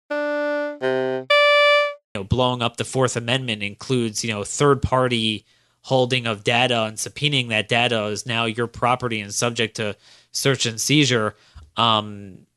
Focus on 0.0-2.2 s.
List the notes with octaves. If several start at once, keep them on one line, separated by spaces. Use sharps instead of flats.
D4
C3
D5